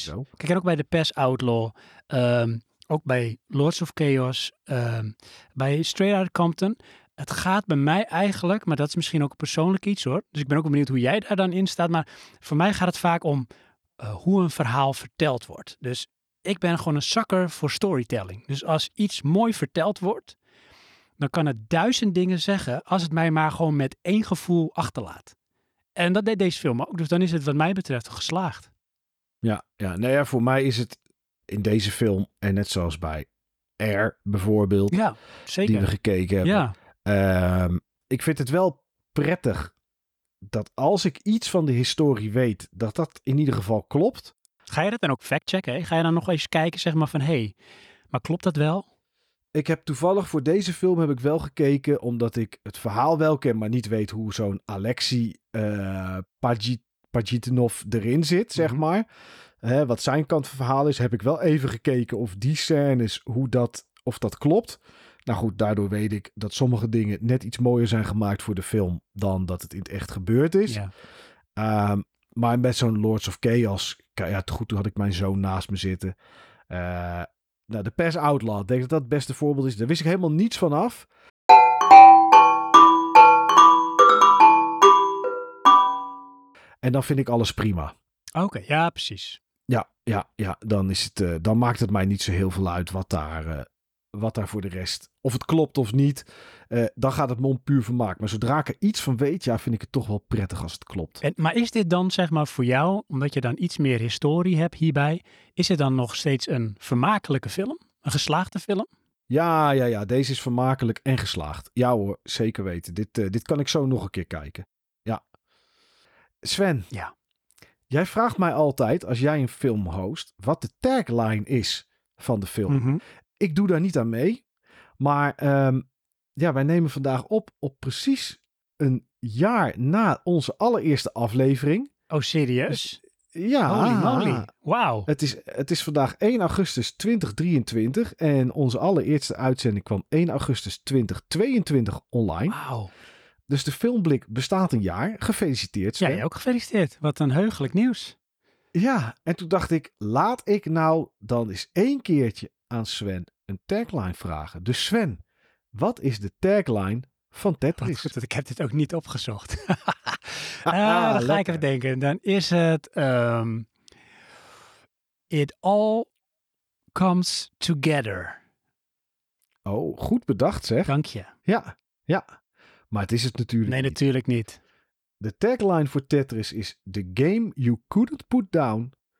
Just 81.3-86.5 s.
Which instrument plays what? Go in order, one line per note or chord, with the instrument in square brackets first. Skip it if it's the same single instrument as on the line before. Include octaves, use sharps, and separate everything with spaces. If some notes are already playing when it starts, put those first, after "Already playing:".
[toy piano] B4 F#5 A5
C#6
E4 G5 B5
B4 A5 C#6
E4 B5 D6
B4 A5 C#6
C#6
E4 B5 D6
B4 D6
E6
B5 D6
E4 A5 C#6
G4 B5 D6
B4
C#4 B5 D6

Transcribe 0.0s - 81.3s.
sowieso. Kijk, en ook bij de PES Outlaw, ehm, ook bij Lords of Chaos, ehm, bij Straight Outta Compton. Het gaat bij mij eigenlijk, maar dat is misschien ook een persoonlijk iets hoor. Dus ik ben ook benieuwd hoe jij daar dan in staat. Maar voor mij gaat het vaak om eh, hoe een verhaal verteld wordt. Dus ik ben gewoon een zakker voor storytelling. Dus als iets mooi verteld wordt, dan kan het duizend dingen zeggen als het mij maar gewoon met één gevoel achterlaat. En dat deed deze film ook. Dus dan is het wat mij betreft geslaagd. Ja, ja, nou ja, voor mij is het in deze film en net zoals bij Air bijvoorbeeld, Ja, die zeker. we gekeken hebben. Ja, Ehm, ik vind het wel prettig dat als ik iets van de historie weet, dat dat in ieder geval klopt. ga je dat dan ook factchecken? Ga je dan nog eens kijken, zeg maar van, hé, hey, maar klopt dat wel? Ik heb toevallig voor deze film heb ik wel gekeken, omdat ik het verhaal wel ken, maar niet weet hoe zo'n Alexei Pagitinov erin zit, zeg Mhm. maar. Hè, wat zijn kant van het verhaal is, heb ik wel even gekeken of die scènes, hoe dat, of dat klopt. Nou goed, daardoor weet ik dat sommige dingen net iets mooier zijn gemaakt voor de film dan dat het in het echt gebeurd is. Ja. Ehm, maar met zo'n Lords of Chaos, ja, goed, toen had ik mijn zoon naast me zitten. Eh, nou, de Pass Outlaw, ik denk dat dat het beste voorbeeld is. Daar wist ik helemaal niets van af.